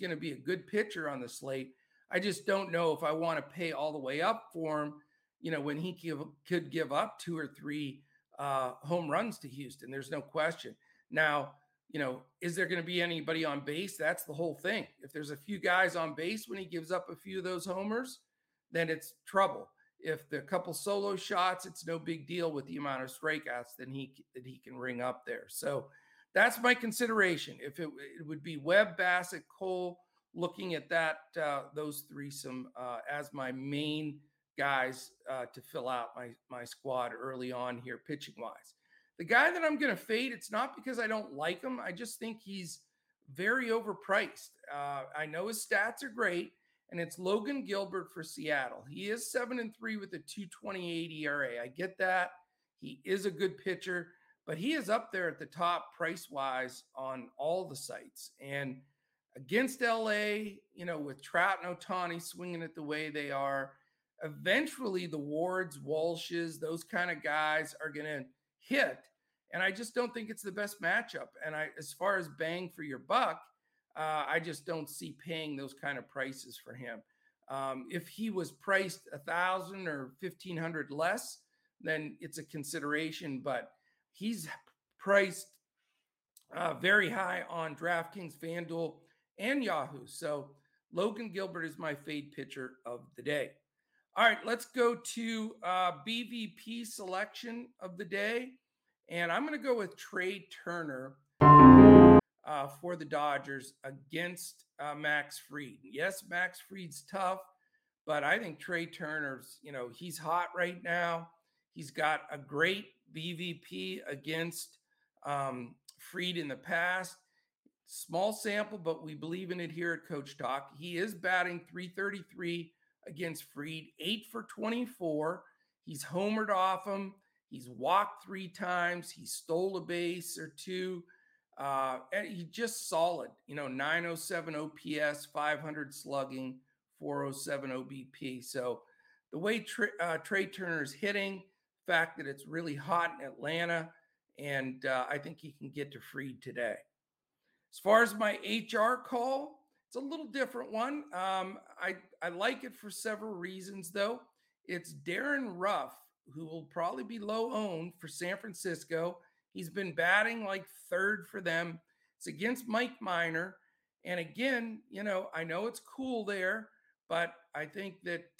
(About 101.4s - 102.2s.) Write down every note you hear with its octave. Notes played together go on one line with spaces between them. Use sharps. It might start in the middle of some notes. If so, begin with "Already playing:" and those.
D3 C6
F2
G#3
F3